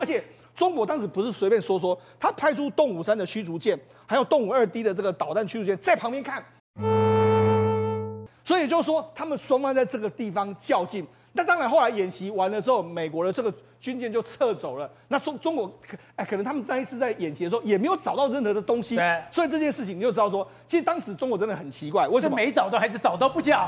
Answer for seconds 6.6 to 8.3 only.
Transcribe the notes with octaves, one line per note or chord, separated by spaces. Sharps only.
G#2 A4